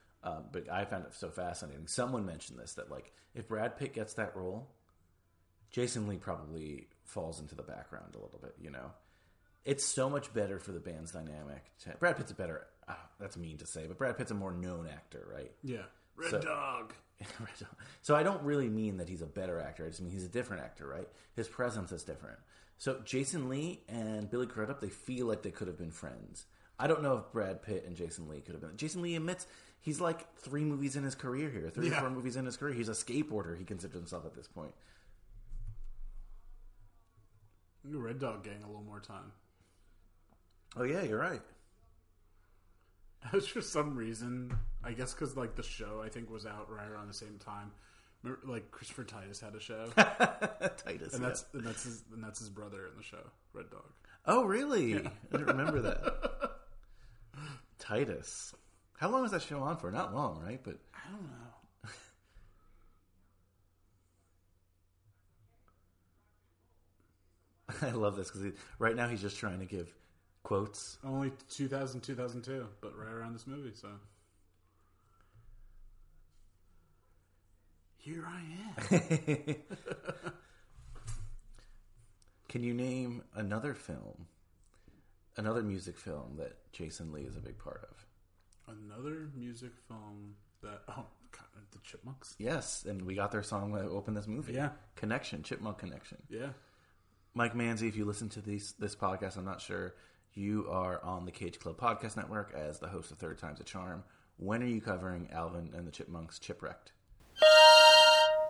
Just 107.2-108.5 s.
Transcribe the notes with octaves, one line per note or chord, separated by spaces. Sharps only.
D#5 A#5 F6 G6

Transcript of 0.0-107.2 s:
Um, but I found it so fascinating. Someone mentioned this that like if Brad Pitt gets that role, Jason Lee probably falls into the background a little bit. You know, it's so much better for the band's dynamic. To, Brad Pitt's a better. ah, that's mean to say, but Brad Pitt's a more known actor, right? yeah Red So- Dog. so I don't really mean that he's a better actor. I just mean he's a different actor, right? His presence is different. So Jason Lee and Billy Crudup, they feel like they could have been friends. I don't know if Brad Pitt and Jason Lee could have been. Jason Lee admits he's like three movies in his career here, three or four movies in his career. He's a skateboarder. He considers himself at this point. Red Dog Gang a little more time. Oh yeah, you're right. As for some reason, I guess because like the show I think was out right around the same time. Remember, like Christopher Titus had a show, Titus. and yeah. that's and that's his and that's his brother in the show, Red Dog. Oh really? I didn't remember that. Titus. How long was that show on for? Not long, right? But I don't know. I love this because right now he's just trying to give quotes. Only 2000, 2002, but right around this movie. So here I am. Can you name another film, another music film that Jason Lee is a big part of? Another music film that oh God, the Chipmunks. Yes, and we got their song that opened this movie. Yeah. Connection, Chipmunk Connection. Yeah. Mike Manzi, if you listen to these this podcast, I'm not sure you are on the Cage Club Podcast Network as the host of Third Time's a Charm. When are you covering Alvin and the Chipmunks Chipwrecked?